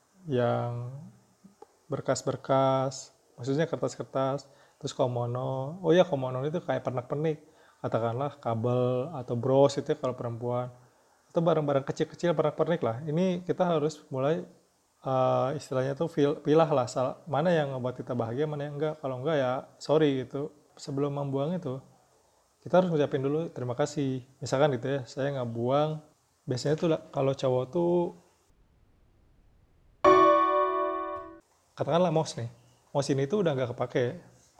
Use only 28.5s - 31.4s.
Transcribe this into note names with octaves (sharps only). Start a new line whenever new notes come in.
E4 F#4 D5 C#6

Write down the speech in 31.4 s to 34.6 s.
katakanlah mouse nih. Mouse ini tuh udah nggak kepake.